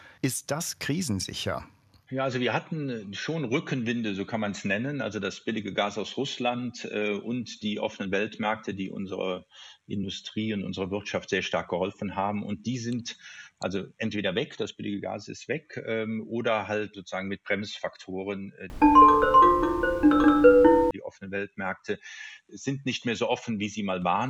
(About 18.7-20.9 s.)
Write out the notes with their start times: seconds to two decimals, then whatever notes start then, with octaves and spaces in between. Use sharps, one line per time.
18.82 D4 A5
18.95 C6
19.02 A4
19.08 D6
19.22 C5 E6
19.34 C6
19.42 F4 D6
19.62 E4 D6
19.83 C5
20.03 D4
20.11 E6
20.20 D6
20.24 D4 E6
20.44 B4
20.65 E4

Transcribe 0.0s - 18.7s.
Ist das krisensicher? Ja, also wir hatten schon Rückenwinde, so kann man es nennen, also das billige Gas aus Russland äh, und die offenen Weltmärkte, die unsere Industrie und unserer Wirtschaft sehr stark geholfen haben. Und die sind also entweder weg, das billige Gas ist weg, ähm, oder halt sozusagen mit Bremsfaktoren, äh,